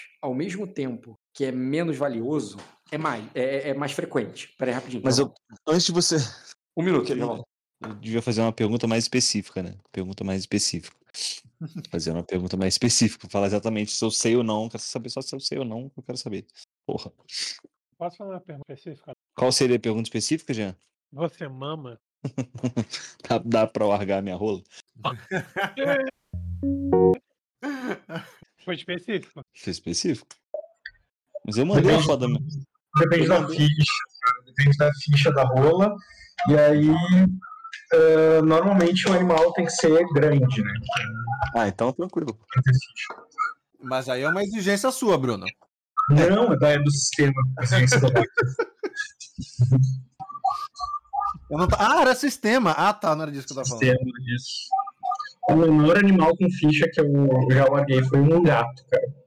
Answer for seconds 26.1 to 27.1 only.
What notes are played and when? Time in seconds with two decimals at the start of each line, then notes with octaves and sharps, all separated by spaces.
26.34 F2
26.63 C#4
26.93 F3 F#4 A#4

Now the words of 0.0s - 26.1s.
ao mesmo tempo que é menos valioso, é mais, é, é mais frequente. Peraí, rapidinho. Mas eu, antes de você. Um minuto, eu-. Eu devia fazer uma pergunta mais específica, né? Pergunta mais específica. fazer uma pergunta mais específica. Falar exatamente se eu sei ou não. Quero saber só se eu sei ou não. Eu quero saber. Porra. Posso fazer uma pergunta específica? Qual seria a pergunta específica, Jean? Você mama? Dá, dá pra largar minha rola?